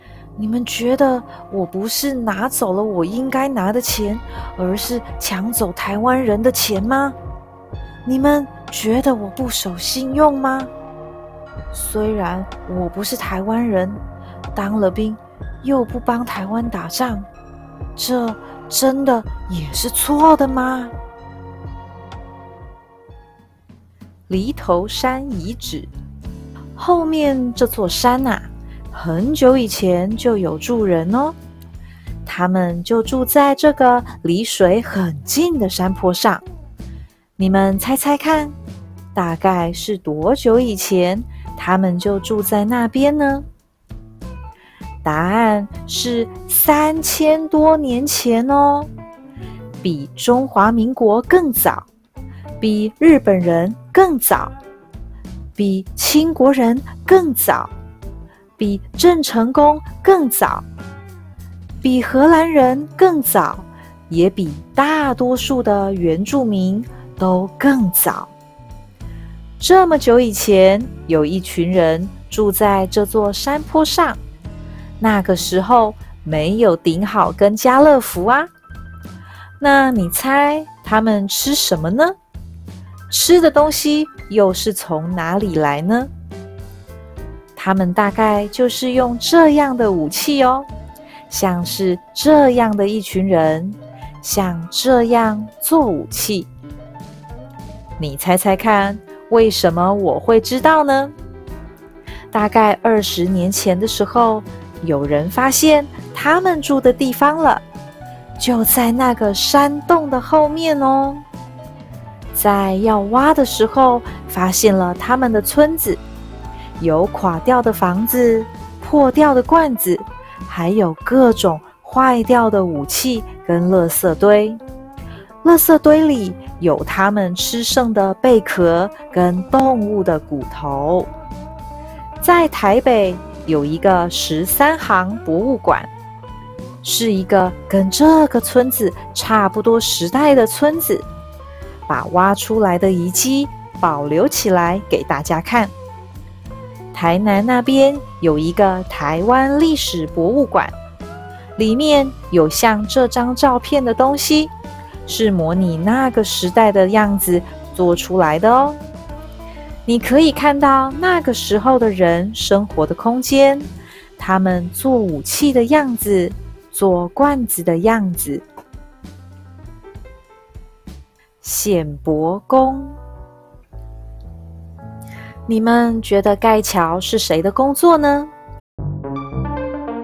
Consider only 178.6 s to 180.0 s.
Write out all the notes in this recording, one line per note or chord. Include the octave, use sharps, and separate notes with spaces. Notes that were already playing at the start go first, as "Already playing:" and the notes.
G1
C#3
D6
C2
D4
C5
D4
A#3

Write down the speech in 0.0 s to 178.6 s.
你们觉得我不是拿走了我应该拿的钱，而是抢走台湾人的钱吗？你们觉得我不守信用吗？虽然我不是台湾人，当了兵又不帮台湾打仗，这真的也是错的吗？犁头山遗址后面这座山呐。很久以前就有住人哦，他们就住在这个离水很近的山坡上。你们猜猜看，大概是多久以前他们就住在那边呢？答案是三千多年前哦，比中华民国更早，比日本人更早，比清国人更早。比郑成功更早，比荷兰人更早，也比大多数的原住民都更早。这么久以前，有一群人住在这座山坡上。那个时候没有顶好跟家乐福啊。那你猜他们吃什么呢？吃的东西又是从哪里来呢？他们大概就是用这样的武器哦，像是这样的一群人，像这样做武器。你猜猜看，为什么我会知道呢？大概二十年前的时候，有人发现他们住的地方了，就在那个山洞的后面哦。在要挖的时候，发现了他们的村子。有垮掉的房子、破掉的罐子，还有各种坏掉的武器跟垃圾堆。垃圾堆里有他们吃剩的贝壳跟动物的骨头。在台北有一个十三行博物馆，是一个跟这个村子差不多时代的村子，把挖出来的遗迹保留起来给大家看。台南那边有一个台湾历史博物馆，里面有像这张照片的东西，是模拟那个时代的样子做出来的哦。你可以看到那个时候的人生活的空间，他们做武器的样子，做罐子的样子。显博宫。你们觉得盖桥是谁的工作呢？